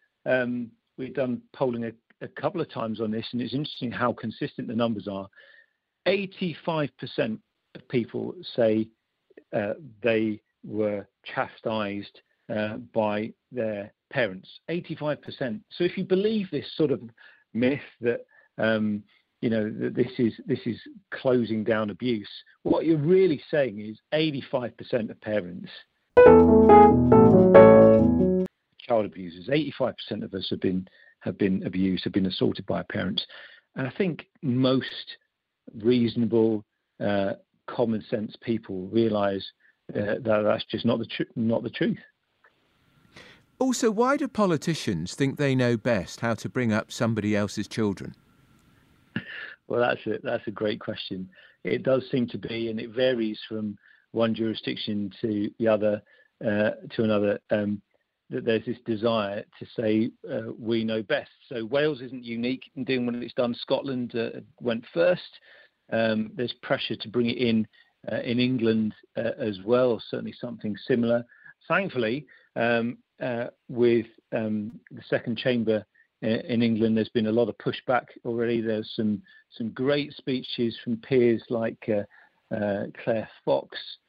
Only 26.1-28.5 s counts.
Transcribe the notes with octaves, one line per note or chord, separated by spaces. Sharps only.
B4
E2 A4
A3
E2 G#4
B2
A1 A4
F#3
A1 A4 C#5
A2
E2
F#3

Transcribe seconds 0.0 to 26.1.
Um, we've done polling a, a, couple of times on this, and it's interesting how consistent the numbers are. 85% of people say uh, they were chastised uh, by their parents. 85%. So if you believe this sort of myth that um, you know that this is this is closing down abuse. What you're really saying is 85% of parents,